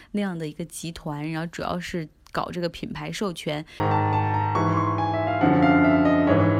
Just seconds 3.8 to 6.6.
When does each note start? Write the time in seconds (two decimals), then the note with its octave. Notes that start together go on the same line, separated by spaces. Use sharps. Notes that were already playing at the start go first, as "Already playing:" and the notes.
Already playing: G#2 D#3 A#5
3.91 A5
4.13 A5
4.34 A#5
4.55 G#2 E3 C#6
4.72 C6
4.77 C#6
4.98 G#5
5.14 E5
5.27 F5
5.41 F#2 D3 F3 F#5
5.62 F5
5.84 E5
6.05 D#5
6.27 G#2 E3 C#5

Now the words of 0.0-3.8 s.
那样的一个集团，然后主要是搞这个品牌授权，